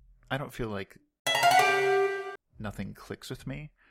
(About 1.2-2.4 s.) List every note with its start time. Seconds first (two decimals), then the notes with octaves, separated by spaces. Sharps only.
1.27 E5
1.35 A#5
1.43 F5
1.51 F#5
1.59 G4